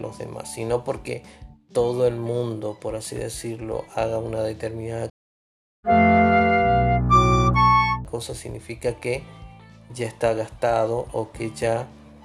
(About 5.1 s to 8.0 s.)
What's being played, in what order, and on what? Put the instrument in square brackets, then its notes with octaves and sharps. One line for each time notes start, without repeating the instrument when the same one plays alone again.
[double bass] F2 A3 [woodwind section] G4 B4 F5
[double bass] B1
[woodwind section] A2 F#4 D6
A5 C#6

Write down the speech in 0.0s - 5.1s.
los demás, sino porque todo el mundo, por así decirlo, haga una determinada